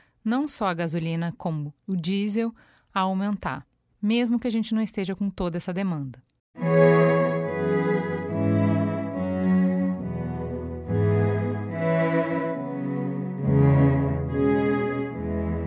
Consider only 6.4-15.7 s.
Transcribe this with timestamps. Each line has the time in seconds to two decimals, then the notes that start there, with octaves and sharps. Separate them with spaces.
6.59 E3 B3 G#4 C#5
7.43 F#2 E3 B3 G#4 B4
8.30 G#2 E3 G#3 C#4 E4
9.15 F#2 F#3 C#4
10.00 E2 B2 B3
10.86 G#2 E3 B3 G#4
11.70 E3 C#4 E4 B4
12.56 C#3 F#3 B3
13.42 E2 C#3 G#3
14.28 B2 G#3 C#4 G#4
15.13 E2 E3 G#3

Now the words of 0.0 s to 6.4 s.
não só a gasolina, como o diesel, a aumentar, mesmo que a gente não esteja com toda essa demanda.